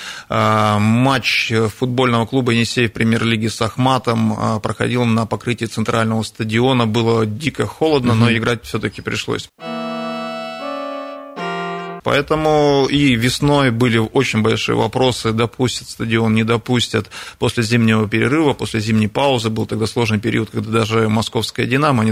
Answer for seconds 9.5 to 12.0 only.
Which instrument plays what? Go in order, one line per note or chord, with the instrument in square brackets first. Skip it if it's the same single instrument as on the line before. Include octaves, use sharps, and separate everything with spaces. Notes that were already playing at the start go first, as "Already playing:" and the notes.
[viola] E3 A#3 [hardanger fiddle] E5 F#5
[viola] C#4 D5
[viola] F3 G4 [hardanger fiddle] A#4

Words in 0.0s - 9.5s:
а, матч футбольного клуба «Енисей» в премьер-лиге с Ахматом а, проходил на покрытии центрального стадиона. Было дико холодно, но играть все-таки пришлось.